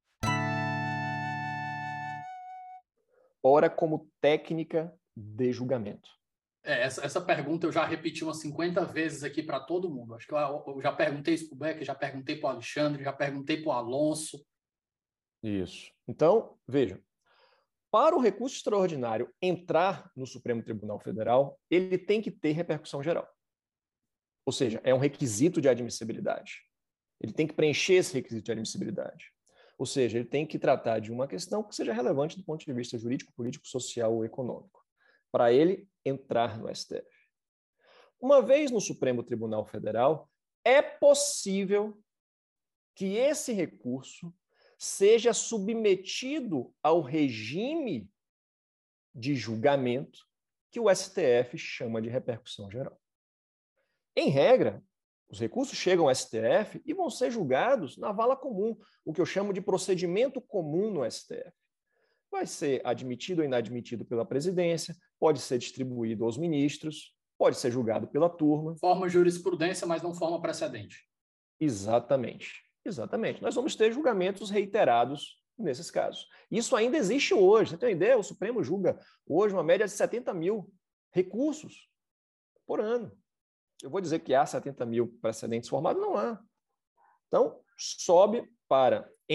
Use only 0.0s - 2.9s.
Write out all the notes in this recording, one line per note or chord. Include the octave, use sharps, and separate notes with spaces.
A2 D3 E5 F#5 A5 B5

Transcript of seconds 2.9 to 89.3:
ora como técnica de julgamento. É, essa, essa pergunta eu já repeti umas 50 vezes aqui para todo mundo. Acho que eu, eu já perguntei isso para o Becker, já perguntei para o Alexandre, já perguntei para o Alonso. Isso. Então, veja, para o recurso extraordinário entrar no Supremo Tribunal Federal, ele tem que ter repercussão geral. Ou seja, é um requisito de admissibilidade. Ele tem que preencher esse requisito de admissibilidade. Ou seja, ele tem que tratar de uma questão que seja relevante do ponto de vista jurídico, político, social ou econômico, para ele entrar no STF. Uma vez no Supremo Tribunal Federal, é possível que esse recurso seja submetido ao regime de julgamento que o STF chama de repercussão geral. Em regra, os recursos chegam ao STF e vão ser julgados na vala comum, o que eu chamo de procedimento comum no STF. Vai ser admitido ou inadmitido pela presidência, pode ser distribuído aos ministros, pode ser julgado pela turma. Forma jurisprudência, mas não forma precedente. Exatamente. Exatamente. Nós vamos ter julgamentos reiterados nesses casos. Isso ainda existe hoje. Você tem uma ideia? O Supremo julga hoje uma média de 70 mil recursos por ano. Eu vou dizer que há 70 mil precedentes formados? Não há. Então, sobe para,